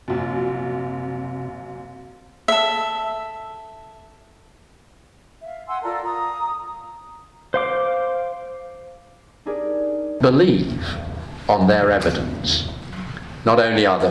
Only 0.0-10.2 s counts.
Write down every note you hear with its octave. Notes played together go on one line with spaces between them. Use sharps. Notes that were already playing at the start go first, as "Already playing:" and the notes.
A#1 F#2 C3
A4 E5
E5 F5
F#5 G#5 C6 E6
F4 A4 A#4 D5
A#5 D#6
C5 F5 D6
D4 D#4 G4 G#4 A#4 D5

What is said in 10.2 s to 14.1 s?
believe on their evidence. Not only are the